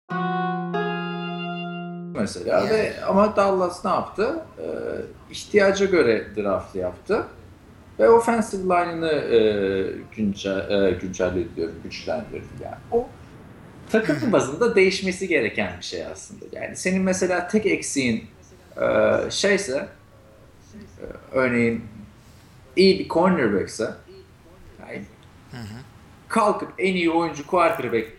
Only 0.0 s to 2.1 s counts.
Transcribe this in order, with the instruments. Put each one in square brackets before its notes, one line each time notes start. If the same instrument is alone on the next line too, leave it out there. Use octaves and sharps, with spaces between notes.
[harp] F3 [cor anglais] F#4
[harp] G#4 [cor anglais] F5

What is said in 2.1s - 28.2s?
mesela yani. ve ama Dallas ne yaptı? Ee, ihtiyaca göre draft yaptı. Ve offensive line'ını e, güncel, e, güncelledi diyorum, güçlendirdi yani. O takım bazında değişmesi gereken bir şey aslında. Yani senin mesela tek eksiğin e, şeyse e, örneğin iyi bir cornerbackse yani kalkıp en iyi oyuncu quarterback